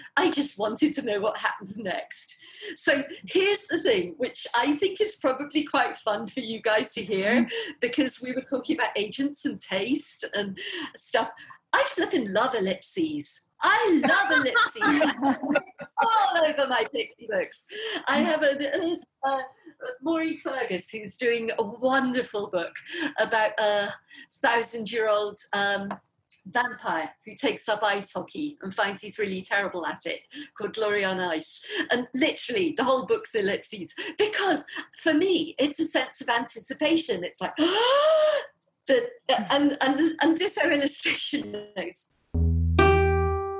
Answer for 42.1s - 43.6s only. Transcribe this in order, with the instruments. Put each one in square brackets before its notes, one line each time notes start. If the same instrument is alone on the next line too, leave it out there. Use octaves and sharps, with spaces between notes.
[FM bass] E2
[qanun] G4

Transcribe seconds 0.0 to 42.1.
I just wanted to know what happens next. So here's the thing, which I think is probably quite fun for you guys to hear, mm-hmm. because we were talking about agents and taste and stuff. I flipping love ellipses. I love ellipses all over my picture books. I have a, uh, Maureen Fergus who's doing a wonderful book about a thousand-year-old um, vampire who takes up ice hockey and finds he's really terrible at it, called Glory on Ice. And literally, the whole book's ellipses because for me, it's a sense of anticipation. It's like, But, and and and ditto illustration notes.